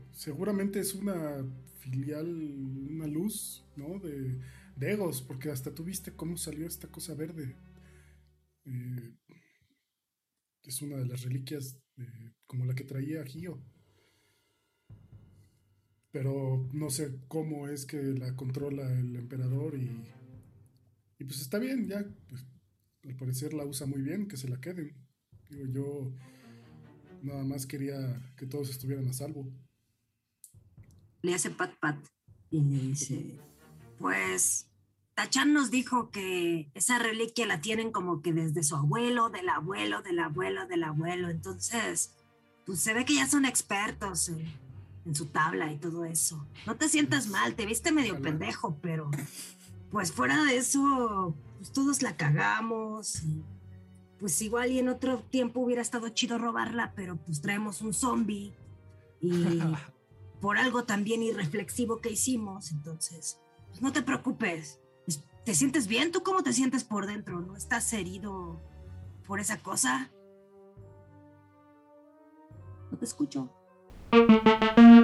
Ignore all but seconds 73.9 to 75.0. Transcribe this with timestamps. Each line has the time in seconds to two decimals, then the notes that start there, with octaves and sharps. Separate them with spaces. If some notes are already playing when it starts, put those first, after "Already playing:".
74.13 A#3
74.29 A3
74.46 A3
74.62 A3
74.77 A#3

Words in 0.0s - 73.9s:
Seguramente es una filial, una luz, ¿no? De, de Egos, porque hasta tú viste cómo salió esta cosa verde. Eh, es una de las reliquias como la que traía Gio. Pero no sé cómo es que la controla el emperador y, y pues está bien, ya, pues al parecer la usa muy bien, que se la queden. Digo, yo nada más quería que todos estuvieran a salvo. Le hace pat pat y le dice, pues Tachan nos dijo que esa reliquia la tienen como que desde su abuelo, del abuelo, del abuelo, del abuelo. Entonces, pues se ve que ya son expertos en, en su tabla y todo eso. No te sientas mal, te viste medio pendejo, pero pues fuera de eso, pues todos la cagamos. y, pues igual y en otro tiempo hubiera estado chido robarla, pero pues traemos un zombie y por algo también irreflexivo que hicimos, entonces, pues no te preocupes. Es- ¿Te sientes bien? ¿Tú cómo te sientes por dentro? ¿No estás herido por esa cosa? No te escucho.